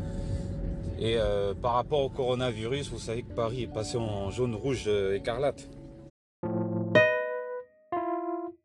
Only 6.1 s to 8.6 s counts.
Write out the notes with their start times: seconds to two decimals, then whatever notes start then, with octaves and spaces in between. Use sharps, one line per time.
6.43 A2 F3
6.95 B4 D#5
7.92 E4 F4